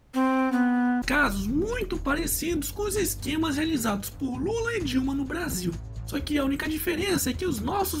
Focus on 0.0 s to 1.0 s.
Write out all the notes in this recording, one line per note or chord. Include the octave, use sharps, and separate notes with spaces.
C4
B3